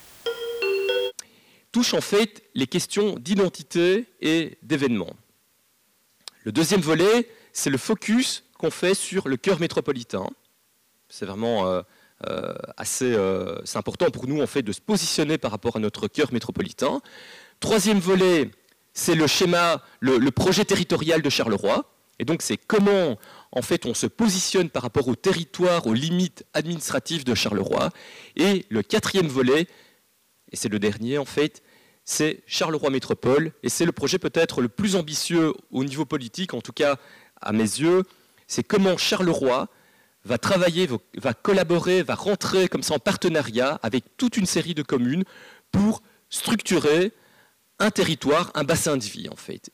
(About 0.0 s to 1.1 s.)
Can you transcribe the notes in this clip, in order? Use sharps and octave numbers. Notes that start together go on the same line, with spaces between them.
A#4
G4
B4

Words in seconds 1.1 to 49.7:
touche en fait les questions d'identité et d'événement. Le deuxième volet, c'est le focus qu'on fait sur le cœur métropolitain. C'est vraiment euh, euh, assez euh, important pour nous en fait de se positionner par rapport à notre cœur métropolitain. Troisième volet, c'est le schéma, le, projet territorial de Charleroi. Et donc c'est comment en fait on se positionne par rapport au territoire, aux limites administratives de Charleroi. Et le quatrième volet, et c'est le dernier en fait, c'est Charleroi Métropole, et c'est le projet peut-être le plus ambitieux au niveau politique, en tout cas à mes yeux, c'est comment Charleroi va travailler, va collaborer, va rentrer comme ça en partenariat avec toute une série de communes pour structurer un territoire, un bassin de vie en fait.